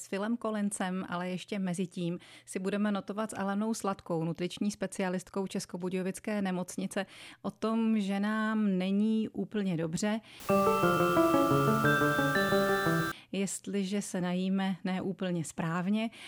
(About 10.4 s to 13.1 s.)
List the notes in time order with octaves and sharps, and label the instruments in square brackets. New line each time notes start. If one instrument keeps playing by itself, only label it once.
[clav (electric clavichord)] G3 [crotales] D6
[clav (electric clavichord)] A4 [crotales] E6
[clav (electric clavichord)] F3 [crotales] F6
[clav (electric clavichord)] F3
E4
C#4
C#3
A3
[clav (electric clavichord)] D3 [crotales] G6
[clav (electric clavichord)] D3
C#4
[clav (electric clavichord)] G3 [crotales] A6
[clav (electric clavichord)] G3
G4
E3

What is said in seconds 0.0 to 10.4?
s Filem Kolincem, ale ještě mezi tím si budeme notovat s Alenou Sladkou, nutriční specialistkou Českobudějovické nemocnice, o tom, že nám není úplně dobře,